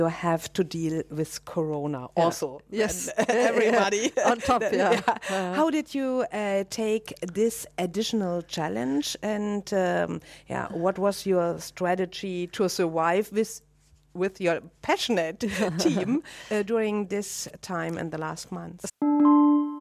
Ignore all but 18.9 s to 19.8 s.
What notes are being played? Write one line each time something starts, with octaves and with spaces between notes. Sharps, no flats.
D4
D4
C6